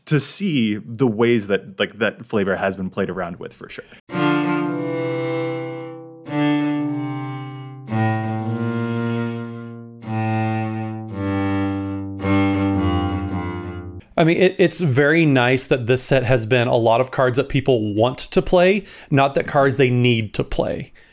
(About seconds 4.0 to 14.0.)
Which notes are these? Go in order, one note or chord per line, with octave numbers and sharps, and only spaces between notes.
D3 F3
C3 E3
D3
C3
A2
A#2
A2
G2
G2
F2
F2